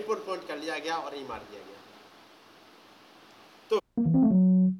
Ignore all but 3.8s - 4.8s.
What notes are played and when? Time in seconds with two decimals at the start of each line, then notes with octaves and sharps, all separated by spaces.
3.98 A#3
4.06 E3
4.14 C4
4.22 A3
4.31 F#3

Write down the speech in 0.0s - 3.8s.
पर पॉइंट कर लिया गया और यहीं मार दिया गया। तो